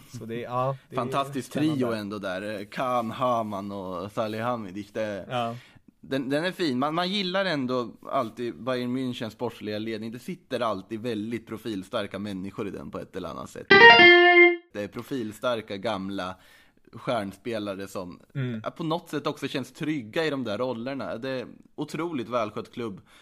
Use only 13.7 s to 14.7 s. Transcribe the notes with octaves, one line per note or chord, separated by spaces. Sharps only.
G4
A#4
F5
F4